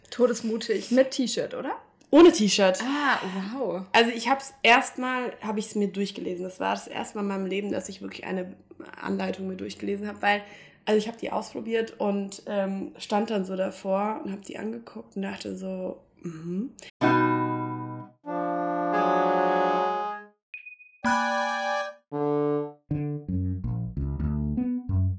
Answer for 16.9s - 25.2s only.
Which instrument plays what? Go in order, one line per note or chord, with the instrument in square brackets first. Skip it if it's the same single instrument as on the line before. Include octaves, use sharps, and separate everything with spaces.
[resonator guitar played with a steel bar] B2 G3 D#4 F#4
[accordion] F3 D4
[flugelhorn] F#3 [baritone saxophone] G#3
[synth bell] D#7
[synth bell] A#3 B5 F#6 [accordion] D5 G5 G#5
[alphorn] D3
[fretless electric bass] D3
F#2
A#1
C#2
D2
B3
F#2